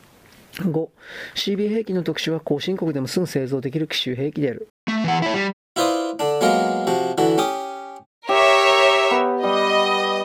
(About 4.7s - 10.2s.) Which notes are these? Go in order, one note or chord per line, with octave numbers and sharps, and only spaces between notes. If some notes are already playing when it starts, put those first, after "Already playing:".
A3
E3 F#5
E4 C#5
G3
E4 F4 B4 C5 D5 D#6
D3 D4
F#3 G#3 A#3 B3 F4 A#4
C3 F3 F#4
D3 E3 F#4
C#4 G4 D6 D#6
G4 A#4 C#5 E5
B3
G3 D#5